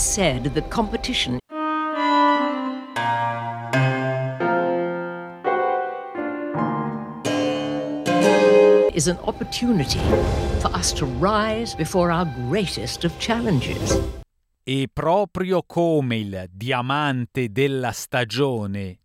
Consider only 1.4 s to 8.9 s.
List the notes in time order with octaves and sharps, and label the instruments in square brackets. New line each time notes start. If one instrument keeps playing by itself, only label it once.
[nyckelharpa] D#4
D4 B5
C4
[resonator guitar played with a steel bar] A#2
C3
[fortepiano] F3 C4 A#5
F#4 G4 B4 C5 F#5 G5
D4 F4
D2 D#3 A#3 G#5 C6
[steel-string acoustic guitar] D2 D3 D#5
D3 F3
G3 D#4 G#4 C5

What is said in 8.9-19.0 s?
is an opportunity for us to rise before our greatest of challenges. E proprio come il diamante della stagione